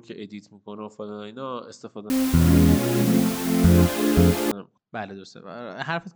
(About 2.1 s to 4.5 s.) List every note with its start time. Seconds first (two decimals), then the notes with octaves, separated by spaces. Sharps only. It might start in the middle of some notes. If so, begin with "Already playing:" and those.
Already playing: C4
2.33 E2 B2 G#3 C#4 F4
2.98 F3 A3 C4
3.64 F2 A3 D4 F4 G#4 C5
4.17 F2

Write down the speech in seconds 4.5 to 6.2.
نمی‌کنم. بله درسته. حرفت